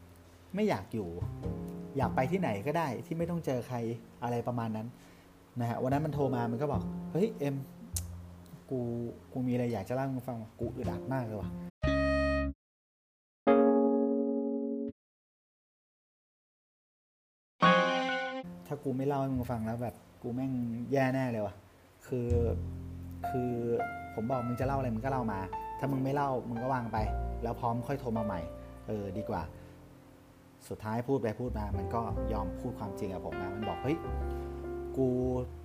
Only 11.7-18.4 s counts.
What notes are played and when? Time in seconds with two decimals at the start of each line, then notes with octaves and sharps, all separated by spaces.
11.83 C#2 C#4 D#5
13.47 A#3 C#4 G#4 C#5
17.62 F3 F#3 C4 D#5 F#5 G#5 C#6
18.09 F#5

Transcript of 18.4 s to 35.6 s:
ถ้ากูไม่เล่าให้มึงฟังแล้วแบบกูแม่งแย่แน่เลยว่ะคือคือผมบอกมึงจะเล่าอะไรมึงก็เล่ามาถ้ามึงไม่เล่ามึงก็วางไปแล้วพร้อมค่อยโทรมาใหม่เออดีกว่าสุดท้ายพูดไปพูดมา มันก็ยอมพูดความจริงกับผมนะมันบอกเฮ้ยกู